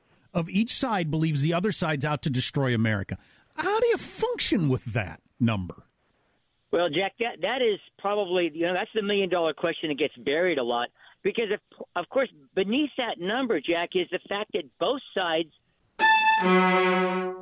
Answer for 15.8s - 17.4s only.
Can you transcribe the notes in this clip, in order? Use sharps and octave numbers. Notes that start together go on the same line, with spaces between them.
A5
F#3